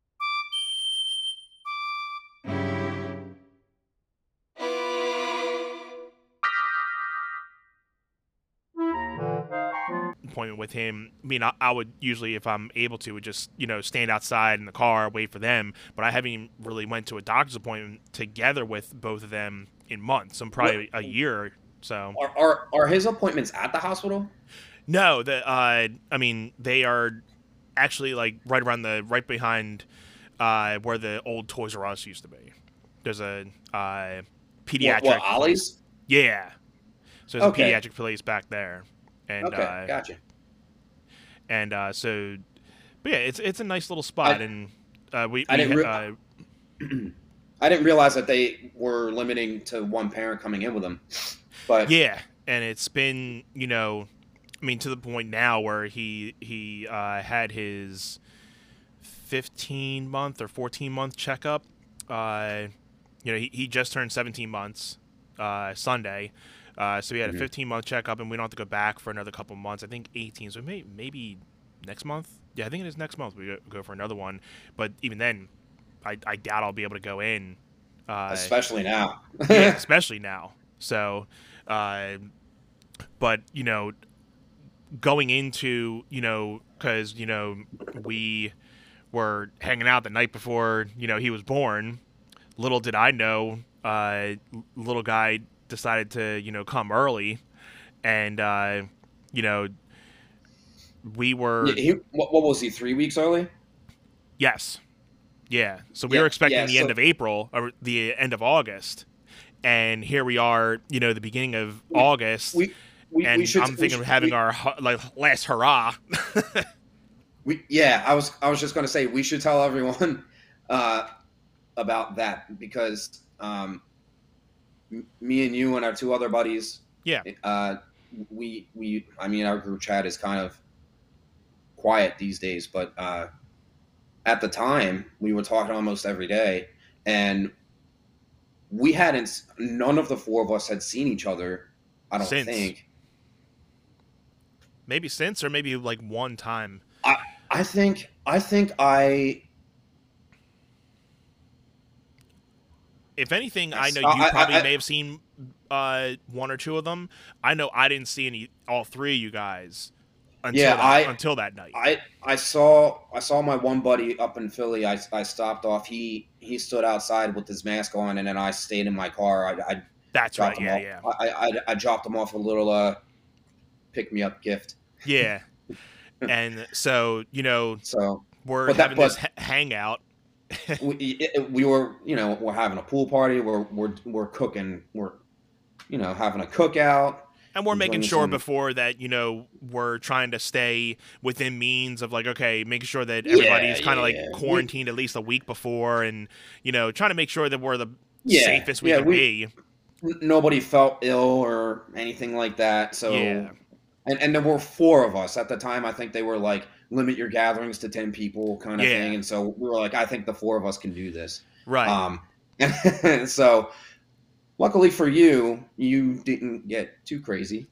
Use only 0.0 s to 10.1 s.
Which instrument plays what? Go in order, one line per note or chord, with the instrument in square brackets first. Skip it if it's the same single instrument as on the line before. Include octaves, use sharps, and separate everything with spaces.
[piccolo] D6
G7
D6
[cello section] G2 C#3 F#3 E4 G4
[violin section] B3 E4 F4 B4 D6
[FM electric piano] D6 D#6 F6 G6 A#6 B6
[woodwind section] E4
D#2 E4 A#5
A#2 D3 E3
D#4 C5 F5
G5 G#5 A#5 C6 C#6
F3 F#3 A3 B3 F4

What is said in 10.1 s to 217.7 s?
appointment with him. I mean, I, I would usually, if I'm able to, would just you know stand outside in the car, wait for them. But I haven't even really went to a doctor's appointment together with both of them in months. I'm probably a year. or So Are, are are his appointments at the hospital? no, the uh, I mean they are actually like right around the right behind uh, where the old Toys R Us used to be. There's a uh, pediatric. What, what Ollie's? Yeah. So there's Okay. a pediatric place back there, and Okay, uh, gotcha. and uh, so, but yeah, it's it's a nice little spot, I- and uh, we, I we didn't re- uh, I didn't realize that they were limiting to one parent coming in with them. But yeah, and it's been you know, I mean to the point now where he he uh, had his fifteen month or fourteen month checkup. Uh, you know, he, he just turned seventeen months uh, Sunday. Uh, so we had a Mhm. 15 month checkup, and we don't have to go back for another couple months. I think 18, so may, maybe next month. Yeah, I think it is next month. We go, go for another one, but even then, I, I doubt I'll be able to go in. Uh, especially now. yeah, especially now. So, uh, but you know, going into you know, because you know we were hanging out the night before you know he was born. Little did I know, uh, little guy decided to you know come early, and uh, you know we were Yeah, he, what, what was he? Three weeks early? Yes. Yeah. So we Yeah, were expecting yeah, the end of April or the end of August. And here we are, you know, the beginning of We- August. We we, and should. I'm thinking should- of having our like last hurrah. We, yeah, I was I was just going to say we should tell everyone uh, about that because um, me and you and our two other buddies. Yeah. Uh, we we I mean our group chat is kind of quiet these days, but uh, at the time we were talking almost every day, and we hadn't. None of the four of us had seen each other. I don't Since. think. maybe since or maybe like one time. I think I think I If anything, I Yes. know Uh, you I- I- probably I- may have seen uh, one or two of them. I know I didn't see any all three of you guys until Yeah, that, I- until that night. I I saw I saw my one buddy up in Philly. I, I stopped off. He he stood outside with his mask on, and then I stayed in my car. I, I That's right. Yeah, off. yeah. I, I I dropped him off a little uh pick me up gift. Yeah. and so, you know, So we're But that- having this but- ha- hangout. we we were you know we're having a pool party. We're we're we're cooking. We're you know having a cookout. And we're making sure before that, you know, we're trying to stay within means of like, okay, making sure that Yeah, everybody's kind of yeah, like yeah. quarantined at least a week before and, you know, trying to make sure that we're the Yeah, safest we yeah, can we- be. Nobody felt ill or anything like that. So Yeah. and and there were four of us at the time. I think they were like limit your gatherings to ten people kind of Yeah. thing. And so we were like, I think the four of us can do this. Right. Um, and so luckily for you, you didn't get too crazy.